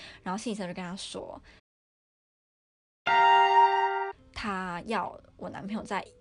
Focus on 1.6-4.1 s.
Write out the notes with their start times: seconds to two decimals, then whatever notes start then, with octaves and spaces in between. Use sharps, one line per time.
3.07 G4 F5 A#5